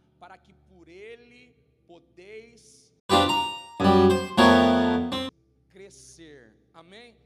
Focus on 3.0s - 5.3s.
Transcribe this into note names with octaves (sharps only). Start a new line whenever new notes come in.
C4 D4 F4 G4 B4
A#5
F#2 G3
C5
F2 A3 B3 C4 A#4 C#5
C4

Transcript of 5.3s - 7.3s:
crescer. Amém?